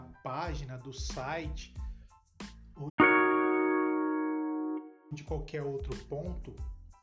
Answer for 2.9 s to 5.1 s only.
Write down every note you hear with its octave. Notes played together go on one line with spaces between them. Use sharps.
D#4 F#4 A#4 C#5